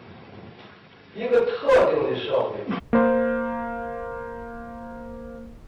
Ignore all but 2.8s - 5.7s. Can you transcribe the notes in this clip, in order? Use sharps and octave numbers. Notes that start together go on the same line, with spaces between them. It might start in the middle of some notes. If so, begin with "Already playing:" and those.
A#3 C5